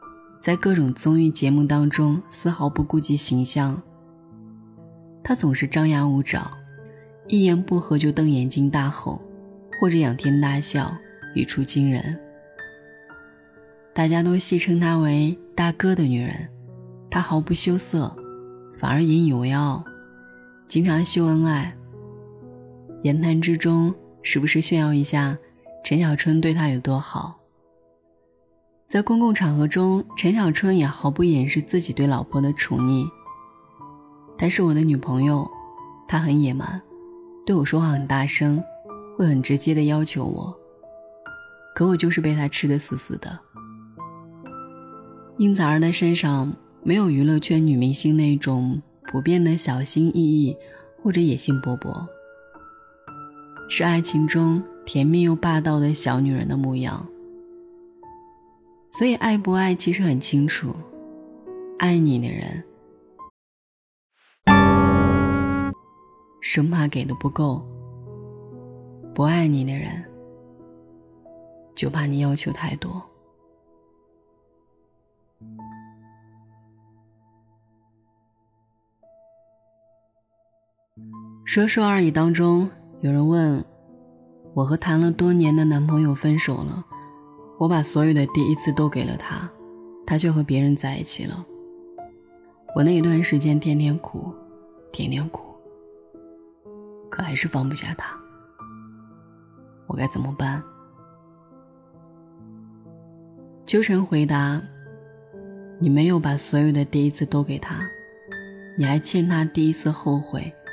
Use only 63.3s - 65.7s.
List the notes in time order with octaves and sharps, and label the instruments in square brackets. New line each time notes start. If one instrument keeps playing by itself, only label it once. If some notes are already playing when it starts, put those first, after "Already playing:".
[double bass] F1 G2 [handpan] G3 [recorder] C#4 [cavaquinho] A5 D6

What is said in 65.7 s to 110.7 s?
生怕给的不够，不爱你的人，就怕你要求太多。说说而已当中，有人问我和谈了多年的男朋友分手了，我把所有的第一次都给了他，他却和别人在一起了。我那一段时间天天哭，天天哭，可还是放不下他。我该怎么办？秋晨回答：“你没有把所有的第一次都给他，你还欠他第一次后悔。”